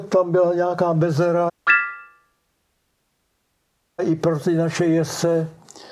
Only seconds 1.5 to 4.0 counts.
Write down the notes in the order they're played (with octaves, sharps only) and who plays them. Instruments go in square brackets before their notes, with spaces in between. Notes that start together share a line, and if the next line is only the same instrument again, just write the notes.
[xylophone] D6 F6 G#6 A6 B6 E7